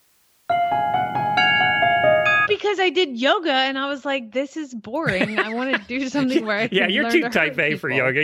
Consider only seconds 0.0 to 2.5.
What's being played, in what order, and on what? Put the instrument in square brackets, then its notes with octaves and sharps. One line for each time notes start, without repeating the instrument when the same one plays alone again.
[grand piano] F5 [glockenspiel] F6 C7 F#7
[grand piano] G#5
F#5
G#5
[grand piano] F#5 [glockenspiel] F6 G#6 C#7 F7
[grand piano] F#5
F5
D#5
[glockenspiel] D#6 G#6 D#7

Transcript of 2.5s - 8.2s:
because I did yoga and I was like, this is boring. I want to do something where I yeah, you're too to type A for yoga.